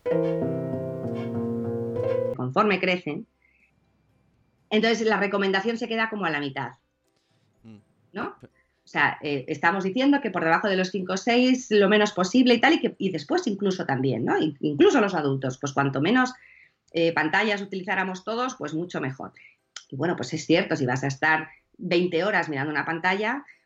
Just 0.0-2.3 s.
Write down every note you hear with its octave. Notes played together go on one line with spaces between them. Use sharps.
B4
E3 A#4 C5
C3
C3
A#2
A#2
A#2
A#2 B4
C5
B4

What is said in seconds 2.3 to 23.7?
conforme crecen, entonces la recomendación se queda como a la mitad. Mm. ¿No? O sea, eh, estamos diciendo que por debajo de los 5 o 6 lo menos posible y tal, y, que, y después incluso también, ¿no? Incluso los adultos, pues cuanto menos eh, pantallas utilizáramos todos, pues mucho mejor. Y bueno, pues es cierto, si vas a estar 20 horas mirando una pantalla,